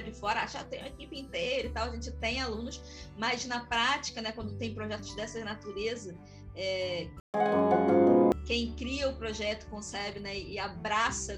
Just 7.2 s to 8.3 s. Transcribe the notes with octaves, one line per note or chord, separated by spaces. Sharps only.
G#3 G#5
F#5
G#5
F#2
G#5
F3 F#5
G#2 F5
B2